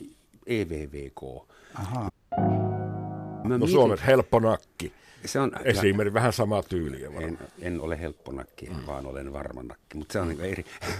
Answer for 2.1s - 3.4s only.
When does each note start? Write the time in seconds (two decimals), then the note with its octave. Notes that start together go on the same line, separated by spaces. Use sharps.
2.32 F5
2.37 G#1 G#2 D#3 F#3 A3 F#5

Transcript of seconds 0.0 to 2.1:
EVVK. Ahaa.